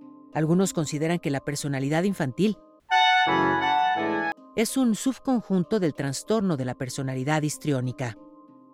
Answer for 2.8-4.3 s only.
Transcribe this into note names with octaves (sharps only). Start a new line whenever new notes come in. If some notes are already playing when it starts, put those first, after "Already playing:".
F#5 A5
F#2 C#3 E3 A3 C#4 G#5 B5
F#5 A5
A2 E3 G#3 D4 E5 G#5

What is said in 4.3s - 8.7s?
es un subconjunto del trastorno de la personalidad histriónica.